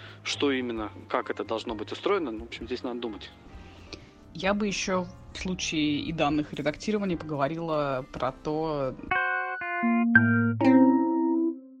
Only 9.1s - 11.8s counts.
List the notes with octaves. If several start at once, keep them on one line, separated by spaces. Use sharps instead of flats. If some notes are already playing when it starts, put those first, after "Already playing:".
F#4 C5 F#6
F4
A#3
A2 A#4 F6 G6
C4 C#4 E4 A#5